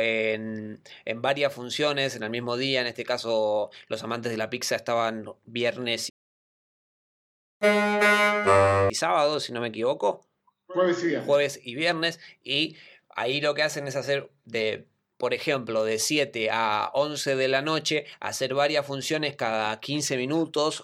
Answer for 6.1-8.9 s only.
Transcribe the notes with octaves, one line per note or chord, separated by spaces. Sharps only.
G#3
G#3
G2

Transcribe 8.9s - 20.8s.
y sábado, si no me equivoco. Jueves y viernes. Jueves y viernes. Y ahí lo que hacen es hacer de por ejemplo, de 7 a 11 de la noche, hacer varias funciones cada 15 minutos